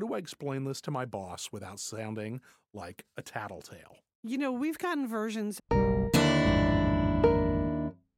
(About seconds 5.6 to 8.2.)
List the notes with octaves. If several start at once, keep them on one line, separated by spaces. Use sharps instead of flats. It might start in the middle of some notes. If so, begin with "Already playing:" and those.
F#1 B1 G3 A#4
D#2 D3 A#3 D4 E4
A1 F2 G#2
A#4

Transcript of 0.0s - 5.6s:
do I explain this to my boss without sounding like a tattletale? You know, we've gotten versions